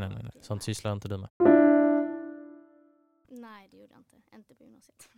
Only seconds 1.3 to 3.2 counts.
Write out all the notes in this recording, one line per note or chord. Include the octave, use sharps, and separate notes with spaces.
F4
D4 E4